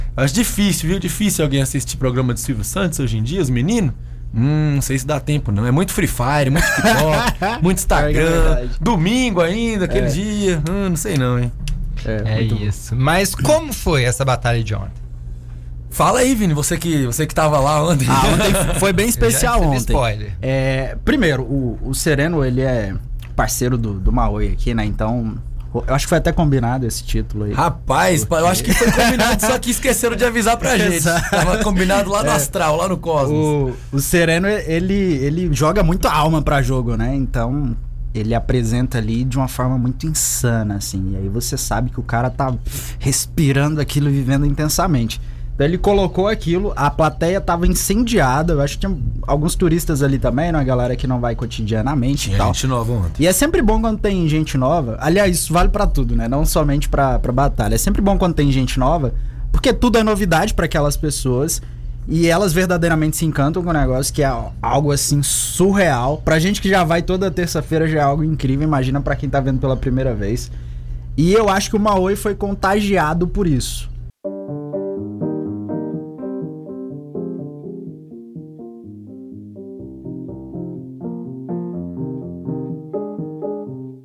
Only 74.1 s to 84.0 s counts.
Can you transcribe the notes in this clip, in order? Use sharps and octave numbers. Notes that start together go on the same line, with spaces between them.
G3 D4 G4
D3
G3 D4 G4
G#2
D#3 G3 A#3 D#4
G#2
D#3 G3 A#3 D#4
D#3
G3 C4
D#3
G3 C4
D3
F3 G#3 C4 G4
D3
F3 G#3 C4 G4
D#3
A#3 F4
D#3
A#3 F4
G#2
G3 C4
G#2
G3 C4
C2
C3 F3 C4 D#4
C2
C3 F3 C4 D#4
C3
F3 A#3
C3
F3 A#3
F2
C3 D#3
F2
C3 D#3
D#3
G#3 D4 G#4
D#3
G#3 D4 G#4
C3